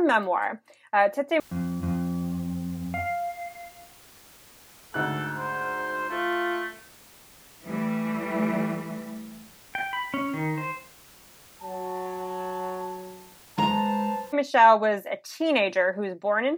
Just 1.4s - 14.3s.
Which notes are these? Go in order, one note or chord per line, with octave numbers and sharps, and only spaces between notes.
F2
F2
F5
D2 G#2 A4 F#6
C5
A3 F4
E3 G3 A3
G5
B5
C#4
D#3
C5
F#3 A5
G#3 B4 C5 A5 A#5